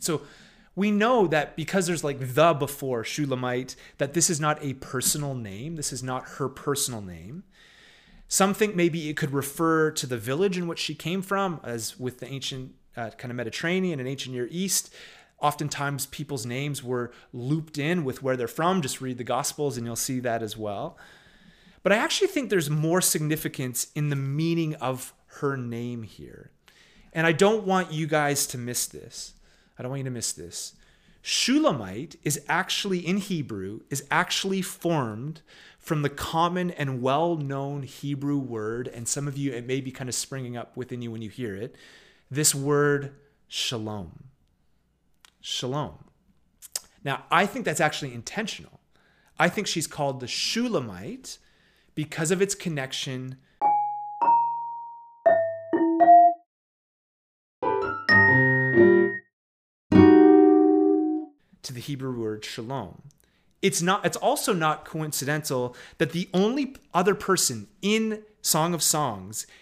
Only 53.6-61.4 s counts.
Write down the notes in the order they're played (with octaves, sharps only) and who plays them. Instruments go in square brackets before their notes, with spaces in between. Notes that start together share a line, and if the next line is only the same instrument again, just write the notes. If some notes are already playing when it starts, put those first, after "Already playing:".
[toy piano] G#5
A#5
E5
E4
F5
[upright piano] G4 A4 B4
E6 F6
[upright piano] G2 D#6 [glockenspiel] A#6
[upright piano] C3
A#2 G3
[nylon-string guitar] D#4 F#4 [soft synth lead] G4